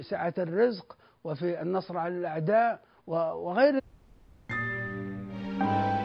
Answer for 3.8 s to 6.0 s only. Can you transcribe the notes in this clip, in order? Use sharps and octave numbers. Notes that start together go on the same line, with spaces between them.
A#2 G3 D#6 A6 C7
G2
G3 C#4 A#4
G#2 E4 A4 B4 G5 B5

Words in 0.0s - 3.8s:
سعة الرزق وفي النصر على الأعداء وغير